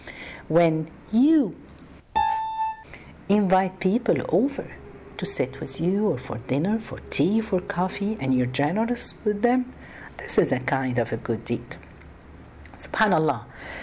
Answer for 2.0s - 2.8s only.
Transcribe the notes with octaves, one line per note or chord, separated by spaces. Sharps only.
G#5 A5
A5